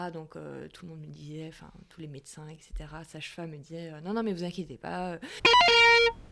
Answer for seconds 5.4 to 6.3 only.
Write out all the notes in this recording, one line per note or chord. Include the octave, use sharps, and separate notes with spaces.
A#4
B5
F5
A#4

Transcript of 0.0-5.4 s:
Donc tout le monde me disait, enfin tous les médecins, etc., sage-femme me disaient, non, non, mais vous inquiétez pas,